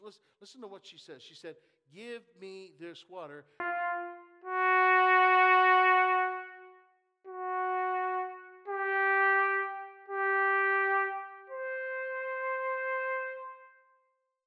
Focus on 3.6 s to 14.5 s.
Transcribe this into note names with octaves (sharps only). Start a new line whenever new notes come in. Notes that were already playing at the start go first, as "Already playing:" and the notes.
Already playing: F4
F#4
F#4
G4
G4
C5